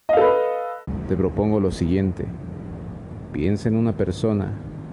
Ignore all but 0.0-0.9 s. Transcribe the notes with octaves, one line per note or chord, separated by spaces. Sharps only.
A4 B4 D#5 F5